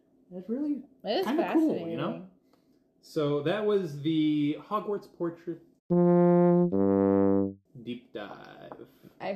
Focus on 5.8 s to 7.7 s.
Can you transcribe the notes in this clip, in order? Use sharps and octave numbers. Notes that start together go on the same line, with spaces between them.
F3
G2